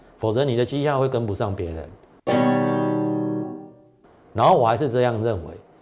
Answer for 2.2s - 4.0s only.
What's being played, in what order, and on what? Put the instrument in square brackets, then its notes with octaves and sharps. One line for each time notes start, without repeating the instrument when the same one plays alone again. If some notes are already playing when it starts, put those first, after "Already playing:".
[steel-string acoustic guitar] B2 D#3 G3 C#5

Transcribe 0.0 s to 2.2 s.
否则你的绩效会跟不上别人。